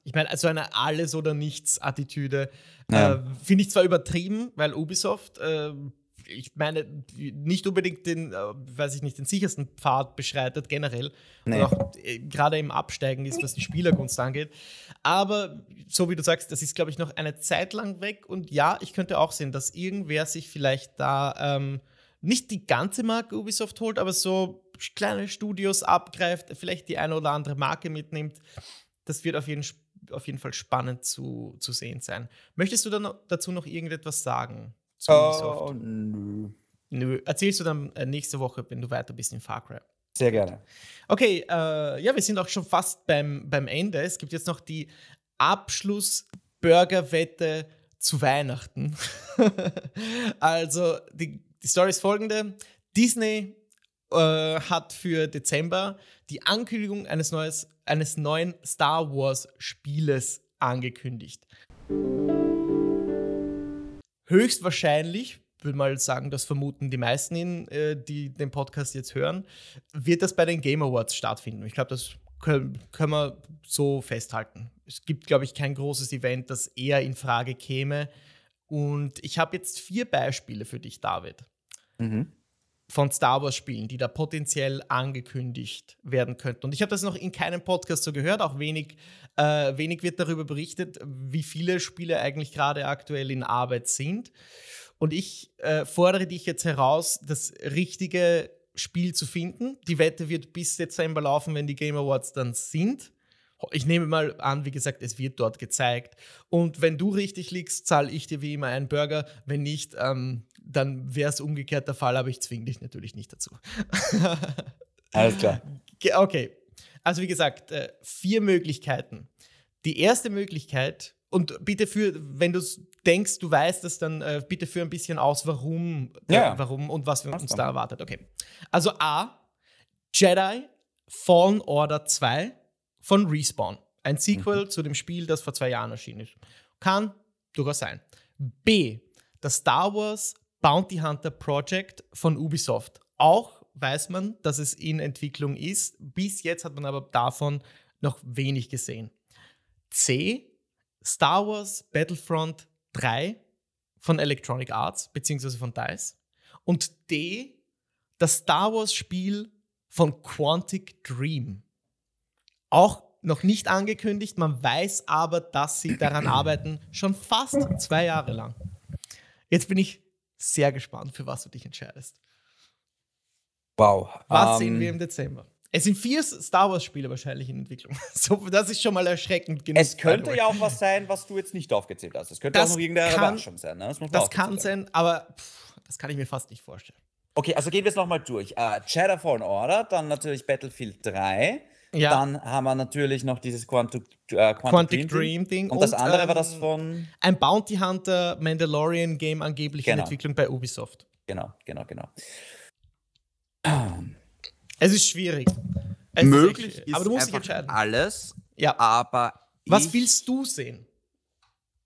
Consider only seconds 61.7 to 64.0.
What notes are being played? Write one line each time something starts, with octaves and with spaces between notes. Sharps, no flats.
D3 G3
C3
D3
E4
D3 G3
D3 D4